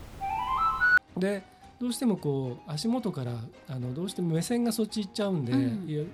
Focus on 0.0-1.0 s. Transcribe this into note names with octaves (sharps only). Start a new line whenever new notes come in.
G5
A5
B5
C6
E6
F#6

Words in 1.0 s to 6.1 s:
でどうしてもこう足元からあのどうしても目線がそっち行っちゃうんで、うん。